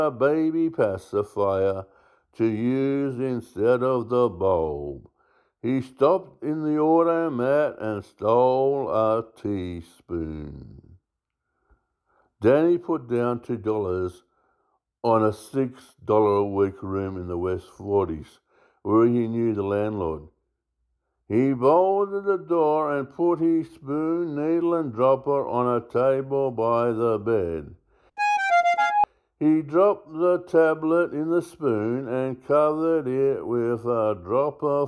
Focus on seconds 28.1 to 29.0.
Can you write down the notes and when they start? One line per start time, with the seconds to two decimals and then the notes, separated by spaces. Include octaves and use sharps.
28.18 G#5
28.38 G5
28.51 F5
28.64 F5
28.77 F5 G#5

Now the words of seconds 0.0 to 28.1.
a baby pacifier to use instead of the bulb. He stopped in the automat and stole a teaspoon. Danny put down two dollars on a six dollar a week room in the West Forties, where he knew the landlord. He bolted the door and put his spoon, needle, and dropper on a table by the bed.